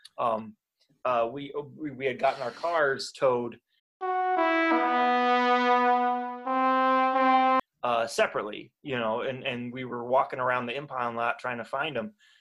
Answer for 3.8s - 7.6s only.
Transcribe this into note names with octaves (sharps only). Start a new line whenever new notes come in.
F#4
E4
B3
C4
C4